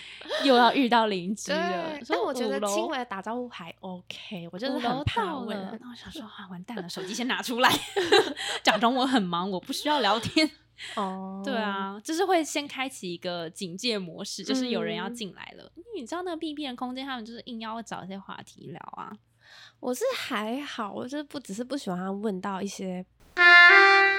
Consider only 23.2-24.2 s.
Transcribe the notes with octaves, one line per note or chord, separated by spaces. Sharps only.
F4
G4